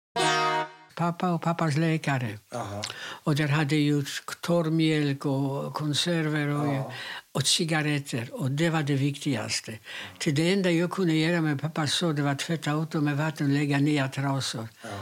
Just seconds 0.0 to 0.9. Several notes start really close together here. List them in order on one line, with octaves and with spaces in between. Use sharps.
A#3 F#4 D#3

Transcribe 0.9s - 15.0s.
pappa och pappas läkare. Jaha. Och där hade ju torrmjölk och konserver och, Ja. och cigaretter. Och det var det viktigaste. Till det enda jag kunde göra med pappa så det var att tvätta ut dem med vatten och lägga nya trasor. Ja.